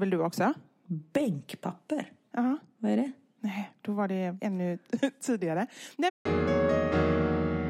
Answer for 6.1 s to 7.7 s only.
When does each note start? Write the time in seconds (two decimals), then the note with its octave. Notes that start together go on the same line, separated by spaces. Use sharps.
6.25 E2 D#3 F#3 A#3 G#4
6.47 C#5
6.69 D#5
6.91 E2 D#3 F#3 A#3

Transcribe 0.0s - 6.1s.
väl du också? Bänkpapper? Ja. Vad är det? Nej, då var det ännu tidigare. Nej,